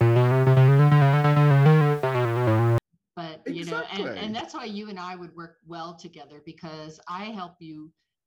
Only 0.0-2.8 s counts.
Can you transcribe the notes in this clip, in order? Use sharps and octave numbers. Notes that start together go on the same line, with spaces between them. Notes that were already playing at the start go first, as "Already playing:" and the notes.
A#2
B2
C3
C3
C3
C#3
D3
D3
C#3
D3
D3
D3
C#3
D#3
D3
C3
B2
A#2
B2
A2
A#2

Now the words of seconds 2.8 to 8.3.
but you exactly. know and, and that's why you and i would work well together because i help you